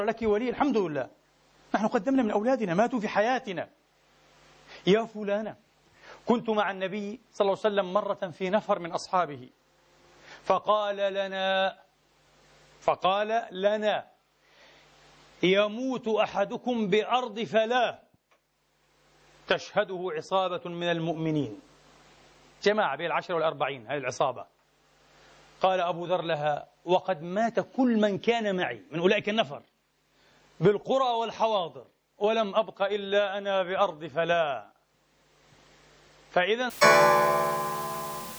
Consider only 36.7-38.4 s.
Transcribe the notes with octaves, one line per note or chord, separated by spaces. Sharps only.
D2 E3 B4 D5 A5 C#6